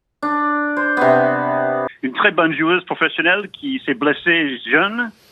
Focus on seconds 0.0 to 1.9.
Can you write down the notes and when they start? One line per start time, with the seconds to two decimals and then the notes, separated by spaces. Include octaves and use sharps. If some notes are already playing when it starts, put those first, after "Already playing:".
0.22 D4
0.77 C5
0.97 C3 B3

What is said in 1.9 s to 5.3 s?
une très bonne joueuse professionnelle qui s'est blessée jeune,